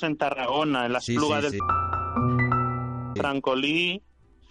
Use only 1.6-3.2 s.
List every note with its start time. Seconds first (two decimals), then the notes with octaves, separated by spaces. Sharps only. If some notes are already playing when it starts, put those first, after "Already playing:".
Already playing: F2 D6
1.69 E6
1.93 E6
2.16 B2 B3 D6
2.39 B6
2.52 E6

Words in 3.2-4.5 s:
Francolí.